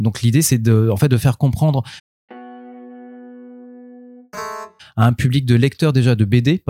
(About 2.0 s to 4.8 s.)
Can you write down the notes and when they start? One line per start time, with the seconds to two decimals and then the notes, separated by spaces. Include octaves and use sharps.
2.31 B3 F#4
4.33 G#3 A3